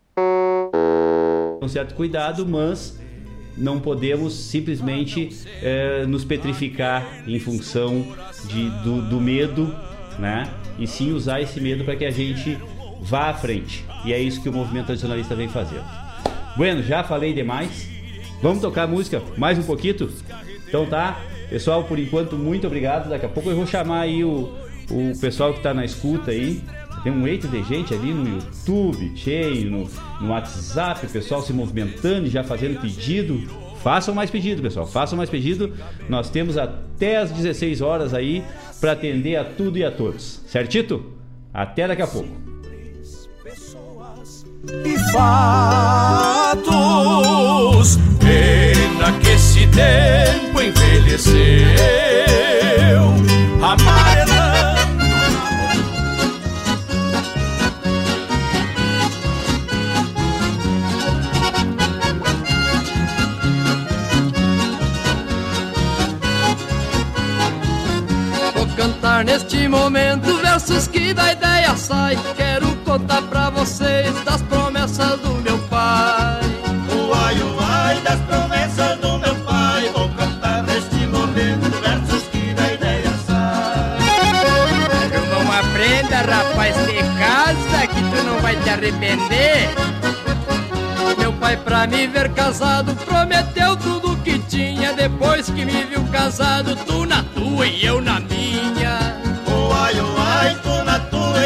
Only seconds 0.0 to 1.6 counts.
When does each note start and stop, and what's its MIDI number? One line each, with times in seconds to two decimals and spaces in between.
0.17 0.64 54
0.73 1.58 40